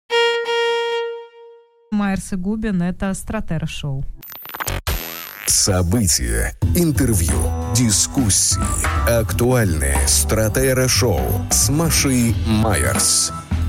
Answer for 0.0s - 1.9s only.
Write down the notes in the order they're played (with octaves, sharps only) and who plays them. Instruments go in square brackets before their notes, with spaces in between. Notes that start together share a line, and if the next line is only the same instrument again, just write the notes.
[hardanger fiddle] A#4
A#4